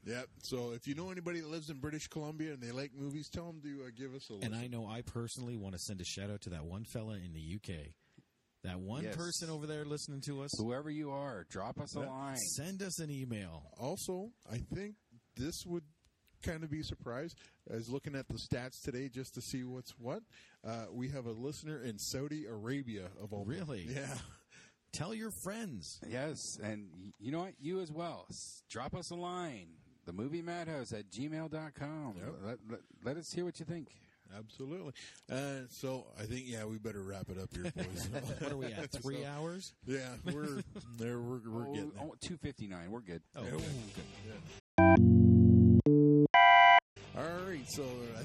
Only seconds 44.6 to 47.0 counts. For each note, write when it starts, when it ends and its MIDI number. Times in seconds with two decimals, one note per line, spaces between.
44.78 44.95 42
44.78 44.95 64
44.78 44.95 79
44.97 45.80 42
44.97 45.80 46
45.86 46.26 50
46.34 46.78 77
46.34 46.78 79
46.34 46.78 83